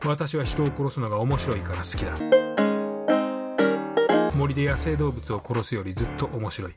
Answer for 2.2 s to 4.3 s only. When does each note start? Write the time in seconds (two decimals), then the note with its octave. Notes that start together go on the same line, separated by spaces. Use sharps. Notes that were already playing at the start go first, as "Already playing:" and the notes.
Already playing: D#3 A#3 D#4
2.32 C5
2.57 D#3 G#3 C#4
3.08 G#3 C4 D#4
3.58 D#3 G3 C#4 A#4
3.97 A#4
4.09 F3 A#3 D#4 G#4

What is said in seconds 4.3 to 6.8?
森で野生動物を殺すよりずっと面白い。